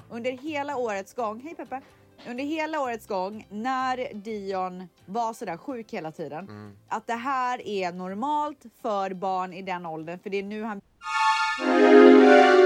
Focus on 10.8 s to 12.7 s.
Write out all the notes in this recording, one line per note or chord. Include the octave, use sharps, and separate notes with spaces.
A5 C#6 D#6 F6
C4 D#4 F4 G#4
F#4 G4 D5 F5 F#5